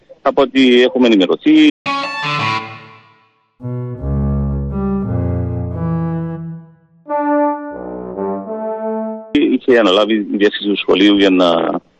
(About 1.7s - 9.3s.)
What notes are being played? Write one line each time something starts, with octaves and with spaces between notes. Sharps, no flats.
C#4
A5
D3
A2
B2
C#2
G3
F2 A#2
E3
D4
B1
G2
A3